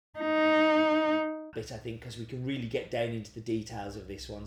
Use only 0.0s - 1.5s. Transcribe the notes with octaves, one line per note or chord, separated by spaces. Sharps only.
D#4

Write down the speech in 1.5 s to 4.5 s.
bit, I think, because we can really get down into the details of this one.